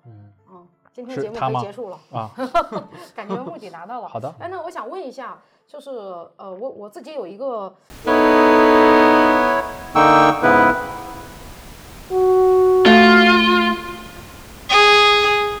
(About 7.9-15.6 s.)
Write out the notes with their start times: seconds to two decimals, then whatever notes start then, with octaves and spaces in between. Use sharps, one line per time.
8.07 B3 D#4 E4 A4 C#5
9.96 D3 A#3 D#4 G5 C#6 E6
10.43 G#2 C#3 B3 E4 B4
12.12 F#4
12.86 A3 F4
14.71 G#4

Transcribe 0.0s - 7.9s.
嗯，嗯，今天节目可以结束了啊，感觉目的达到了。好的哎，那我想问一下，就是呃，我我自己有一个